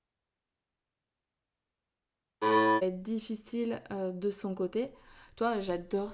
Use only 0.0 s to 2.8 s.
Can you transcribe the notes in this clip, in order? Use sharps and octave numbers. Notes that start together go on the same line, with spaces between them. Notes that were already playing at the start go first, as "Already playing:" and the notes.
A2 B5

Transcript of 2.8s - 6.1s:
être difficile euh, de son côté. Toi, j'adore